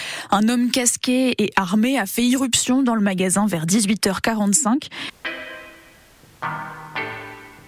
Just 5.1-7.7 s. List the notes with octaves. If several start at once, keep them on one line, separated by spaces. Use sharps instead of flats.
C4 E4 B4 D#5
C3 D#3 G3 B3
A2 D4 G4 A4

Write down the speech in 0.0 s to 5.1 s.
Un homme casqué et armé a fait irruption dans le magasin vers 18h45.